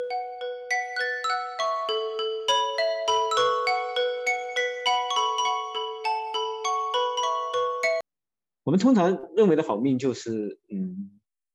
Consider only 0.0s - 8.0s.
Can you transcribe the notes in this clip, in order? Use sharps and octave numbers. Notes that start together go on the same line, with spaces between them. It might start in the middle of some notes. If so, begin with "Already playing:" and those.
Already playing: B4
F#5
B4
F#5 B6
F#6
B4 A6
E6
F#5 F#6
E5 C#6
A4
A4
C#5 B5
E5
A4 B5
E6
B4 C#6
F#5
B4
F#5 C#7
B4 B6
F#5 B5
C#6
A4 B5
B5
F#5 C#6
A4 B5
F#5 A5
A4 B5
F#5 C#6
B4 B5
B5
E5 C#6
B4 C#6
E5 C#7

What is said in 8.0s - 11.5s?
我们通常认为的好命就是，嗯，